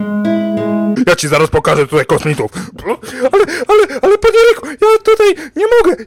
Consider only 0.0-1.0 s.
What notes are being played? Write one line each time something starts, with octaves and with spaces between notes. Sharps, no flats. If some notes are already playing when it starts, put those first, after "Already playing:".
Already playing: G#3
E4
G#3